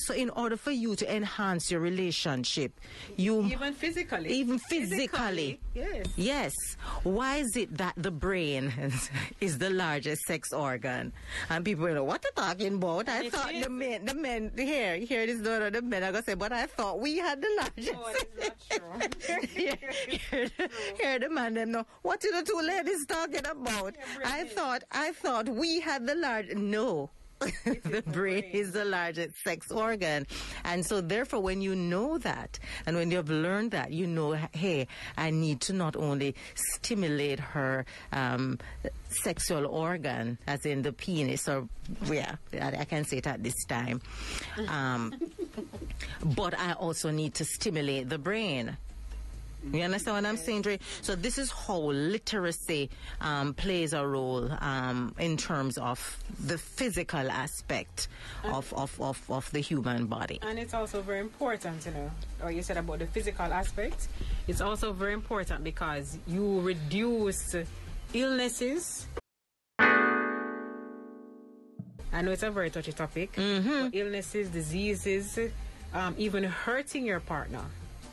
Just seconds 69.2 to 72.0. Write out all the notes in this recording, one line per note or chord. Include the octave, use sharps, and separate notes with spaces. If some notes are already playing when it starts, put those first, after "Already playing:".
A3 B3 D4 F#4 G#4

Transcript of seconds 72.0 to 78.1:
I know it's a very touchy topic. But illnesses, diseases, um, even hurting your partner.